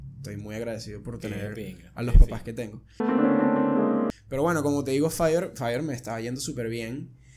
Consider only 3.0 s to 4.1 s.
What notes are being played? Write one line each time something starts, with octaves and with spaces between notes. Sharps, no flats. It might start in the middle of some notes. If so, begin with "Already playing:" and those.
Already playing: A3 B3
A#3 C4
D4
B3 C#4
C4 D4
A#3 C4
G#3 A#3